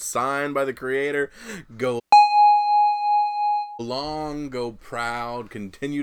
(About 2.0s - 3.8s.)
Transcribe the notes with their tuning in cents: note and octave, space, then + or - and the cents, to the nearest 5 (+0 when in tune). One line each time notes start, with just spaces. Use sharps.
G#5 +0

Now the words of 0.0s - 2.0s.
signed by the creator, go